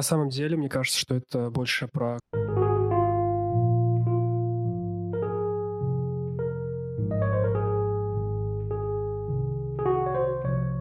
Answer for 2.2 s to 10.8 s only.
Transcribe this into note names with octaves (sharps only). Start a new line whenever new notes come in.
G#1 G#2 D#3 A#4
G#4
F#4
G#4
F#4
F4
A#1 A#2 F3
F4
A#1 G#2 F3
A#4
G#4
F2 C3 F3
A#4
G#1 G#2 F3
D#5
C#5
C5
A#4
G#4
G#1 G#2 D#3
G#4
C2 C3 D#3
G#4
F#4
C#5
C5
C2 C3 F3 C#5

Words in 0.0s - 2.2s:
самом деле, мне кажется, что это больше про